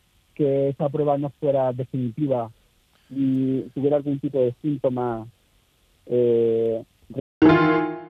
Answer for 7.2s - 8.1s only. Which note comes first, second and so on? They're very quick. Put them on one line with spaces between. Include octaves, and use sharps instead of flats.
D#3 E3 F4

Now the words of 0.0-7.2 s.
que esa prueba no fuera definitiva y tuviera algún tipo de síntoma eh,